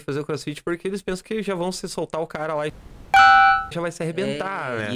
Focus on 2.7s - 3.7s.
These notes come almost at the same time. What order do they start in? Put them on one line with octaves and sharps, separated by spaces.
G5 F#6 E6